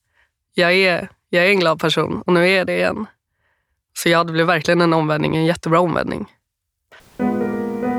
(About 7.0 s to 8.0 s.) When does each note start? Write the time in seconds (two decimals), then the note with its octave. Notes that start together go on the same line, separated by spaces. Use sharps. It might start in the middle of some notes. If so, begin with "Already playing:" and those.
7.19 G#3 B3 B4
7.23 A#2
7.40 A#3 A#4
7.83 B3 B4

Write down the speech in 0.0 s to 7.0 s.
Jag är, jag är en glad person och nu är jag det igen. Så ja, det blev verkligen en omvändning, en jättebra omvändning.